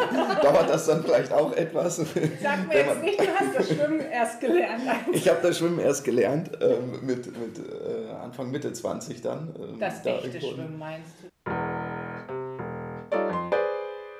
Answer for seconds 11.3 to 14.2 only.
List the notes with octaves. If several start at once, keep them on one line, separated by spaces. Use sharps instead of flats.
E1 E2
C3
E1
G3 D#4 F4 A4 C#5 D5
F2 C6
G#4 B4 C5 D5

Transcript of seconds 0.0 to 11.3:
Dauert das dann vielleicht auch etwas. Sag mir jetzt nicht, du hast das Schwimmen erst gelernt. ich habe das Schwimmen erst gelernt, ähm, mit, mit äh, Anfang, Mitte 20 dann. Ähm, das da echte Schwimmen meinst du?